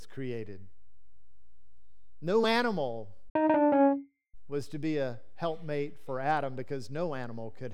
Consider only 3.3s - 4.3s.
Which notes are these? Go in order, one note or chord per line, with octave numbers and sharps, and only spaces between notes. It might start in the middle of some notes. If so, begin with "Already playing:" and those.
D#4
D#4
D4
C#4